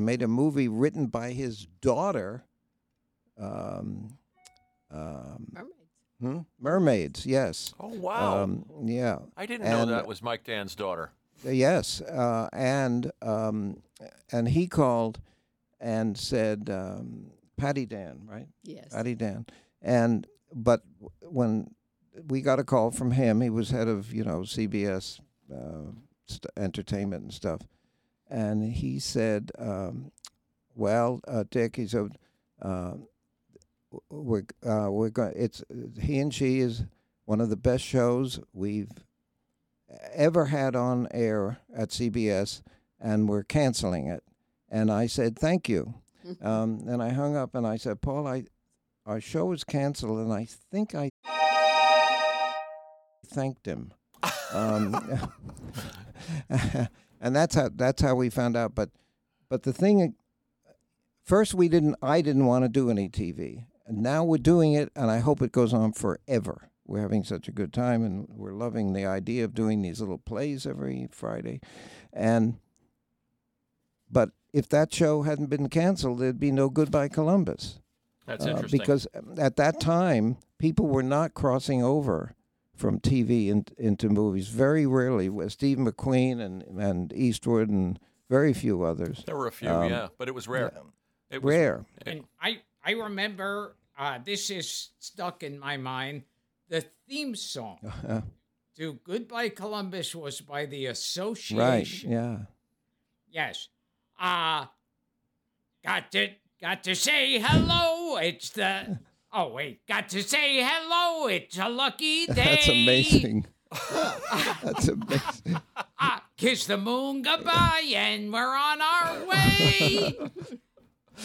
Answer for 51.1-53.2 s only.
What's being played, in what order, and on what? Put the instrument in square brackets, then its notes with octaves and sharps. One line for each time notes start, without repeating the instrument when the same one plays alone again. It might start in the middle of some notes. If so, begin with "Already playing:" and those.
[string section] D#5 G5 A#5 D#6